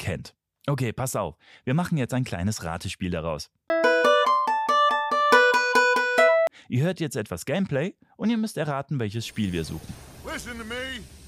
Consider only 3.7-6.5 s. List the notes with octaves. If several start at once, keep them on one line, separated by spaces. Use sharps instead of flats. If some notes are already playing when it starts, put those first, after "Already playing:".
Already playing: E4
B4
D5
C6
A5
D5
A5
D5
B4
B4
B4
B4
E5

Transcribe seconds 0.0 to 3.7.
kennt. Okay, pass auf. Wir machen jetzt ein kleines Ratespiel daraus.